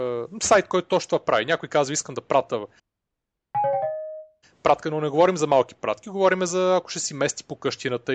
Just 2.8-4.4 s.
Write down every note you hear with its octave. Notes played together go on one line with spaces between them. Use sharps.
G#5
C#5
G5
D#5